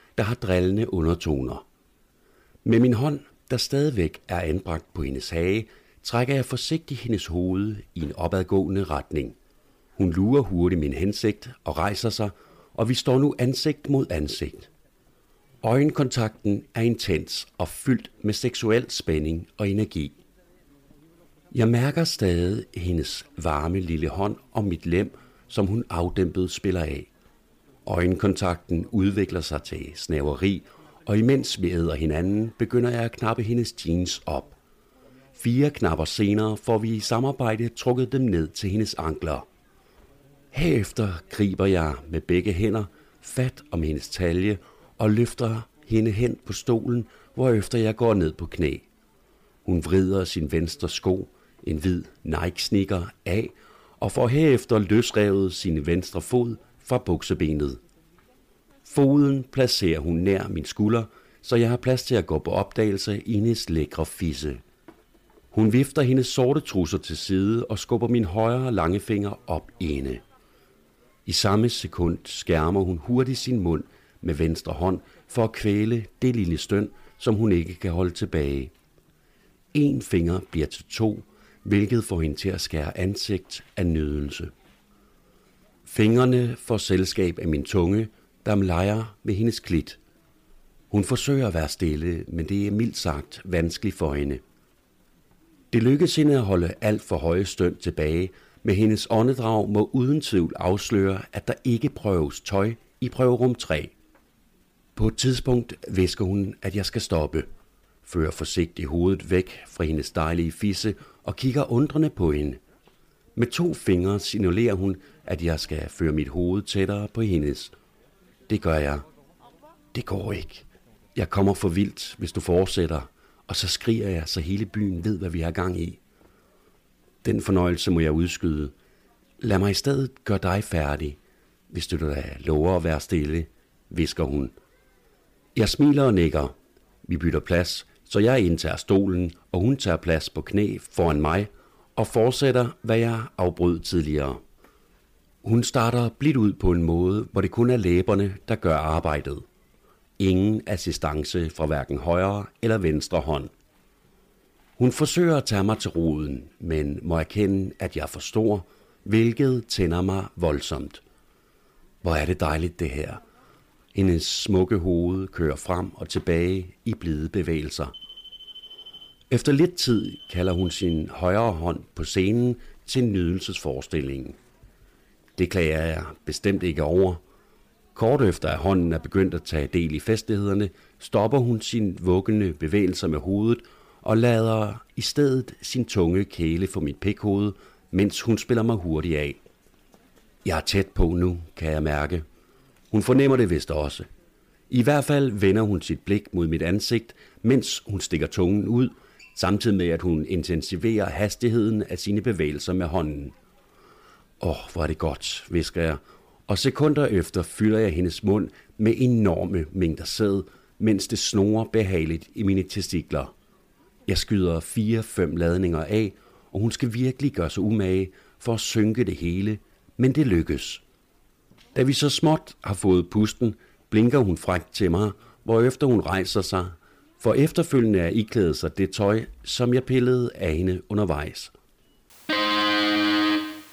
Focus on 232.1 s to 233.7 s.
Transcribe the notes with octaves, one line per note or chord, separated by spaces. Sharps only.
D#4 C5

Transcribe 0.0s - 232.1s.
der har drillende undertoner. Med min hånd, der stadigvæk er anbragt på hendes hage, trækker jeg forsigtigt hendes hoved i en opadgående retning. Hun lurer hurtigt min hensigt og rejser sig, og vi står nu ansigt mod ansigt. Øjenkontakten er intens og fyldt med seksuel spænding og energi. Jeg mærker stadig hendes varme lille hånd om mit lem, som hun afdæmpet spiller af. Øjenkontakten udvikler sig til snaveri, og imens vi æder hinanden, begynder jeg at knappe hendes jeans op. Fire knapper senere får vi i samarbejde trukket dem ned til hendes ankler. Herefter griber jeg med begge hænder fat om hendes talje og løfter hende hen på stolen, hvorefter jeg går ned på knæ. Hun vrider sin venstre sko, en hvid Nike-sneaker, af og får herefter løsrevet sin venstre fod fra buksebenet. Foden placerer hun nær min skulder, så jeg har plads til at gå på opdagelse i hendes lækre fisse. Hun vifter hendes sorte trusser til side og skubber min højre lange finger op ene. I samme sekund skærmer hun hurtigt sin mund med venstre hånd for at kvæle det lille støn, som hun ikke kan holde tilbage. En finger bliver til to, hvilket får hende til at skære ansigt af nydelse. Fingrene får selskab af min tunge, der leger med hendes klit. Hun forsøger at være stille, men det er mildt sagt vanskeligt for hende. Det lykkes hende at holde alt for høje støn tilbage, men hendes åndedrag må uden tvivl afsløre, at der ikke prøves tøj i prøverum 3. På et tidspunkt væsker hun, at jeg skal stoppe, fører forsigtigt hovedet væk fra hendes dejlige fisse og kigger undrende på hende. Med to fingre signalerer hun, at jeg skal føre mit hoved tættere på hendes. Det gør jeg. Det går ikke. Jeg kommer for vildt, hvis du fortsætter, og så skriger jeg, så hele byen ved, hvad vi har gang i. Den fornøjelse må jeg udskyde. Lad mig i stedet gøre dig færdig, hvis du da lover at være stille, visker hun. Jeg smiler og nikker. Vi bytter plads, så jeg indtager stolen, og hun tager plads på knæ foran mig og fortsætter, hvad jeg afbrød tidligere. Hun starter blidt ud på en måde, hvor det kun er læberne, der gør arbejdet. Ingen assistance fra hverken højre eller venstre hånd. Hun forsøger at tage mig til roden, men må erkende, at jeg forstår, hvilket tænder mig voldsomt. Hvor er det dejligt det her. Hendes smukke hoved kører frem og tilbage i blide bevægelser. Efter lidt tid kalder hun sin højre hånd på scenen til nydelsesforestillingen. Det klager jeg bestemt ikke over. Kort efter at hånden er begyndt at tage del i festlighederne, stopper hun sin vuggende bevægelser med hovedet og lader i stedet sin tunge kæle for mit pikhoved, mens hun spiller mig hurtigt af. Jeg er tæt på nu, kan jeg mærke. Hun fornemmer det vist også. I hvert fald vender hun sit blik mod mit ansigt, mens hun stikker tungen ud, samtidig med at hun intensiverer hastigheden af sine bevægelser med hånden. Åh, oh, hvor er det godt, visker jeg, og sekunder efter fylder jeg hendes mund med enorme mængder sæd, mens det snorer behageligt i mine testikler. Jeg skyder fire-fem ladninger af, og hun skal virkelig gøre sig umage for at synke det hele, men det lykkes. Da vi så småt har fået pusten, blinker hun frækt til mig, hvorefter hun rejser sig, for efterfølgende er iklædet sig det tøj, som jeg pillede af hende undervejs.